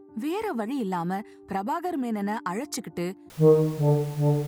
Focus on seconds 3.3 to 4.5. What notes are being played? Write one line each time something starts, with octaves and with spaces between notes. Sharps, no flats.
D#3
D3
D3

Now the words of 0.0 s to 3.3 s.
வேற வழி இல்லாம பிரபாகர் மேனனை அழைச்சுக்கிட்டு